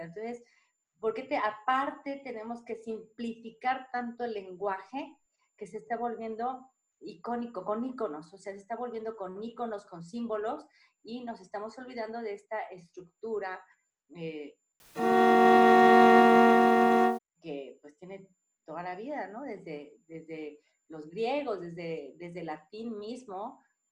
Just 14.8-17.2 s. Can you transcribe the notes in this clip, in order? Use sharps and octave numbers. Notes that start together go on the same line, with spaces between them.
A#3 F#4